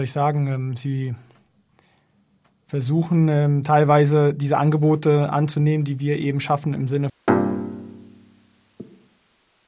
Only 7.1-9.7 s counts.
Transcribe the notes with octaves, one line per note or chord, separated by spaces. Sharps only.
C2 G2 A#2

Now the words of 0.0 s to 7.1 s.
ich sagen, ähm, sie versuchen ähm, teilweise diese Angebote anzunehmen, die wir eben schaffen im Sinne